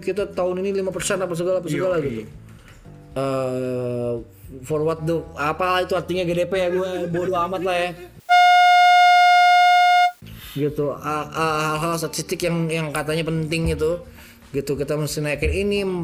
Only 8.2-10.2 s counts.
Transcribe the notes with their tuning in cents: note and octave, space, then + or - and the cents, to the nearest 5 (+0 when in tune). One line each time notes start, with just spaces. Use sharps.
F5 +40